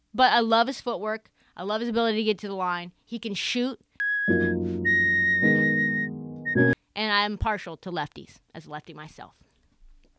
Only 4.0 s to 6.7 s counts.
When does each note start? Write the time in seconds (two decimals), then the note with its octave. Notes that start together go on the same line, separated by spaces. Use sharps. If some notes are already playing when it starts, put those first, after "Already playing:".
Already playing: G#6
4.28 F#2 F3 A#3 D#4
4.85 A#6
5.42 D#3 G#3 B3
6.46 A#6
6.55 B2 A#3 C#4 G#6